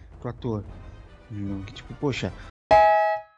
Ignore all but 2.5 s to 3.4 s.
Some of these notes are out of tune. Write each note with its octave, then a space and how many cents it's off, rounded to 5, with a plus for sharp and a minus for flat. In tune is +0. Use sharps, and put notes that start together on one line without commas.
E5 -45 G#5 +0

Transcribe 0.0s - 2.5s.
pro ator. Que tipo, poxa,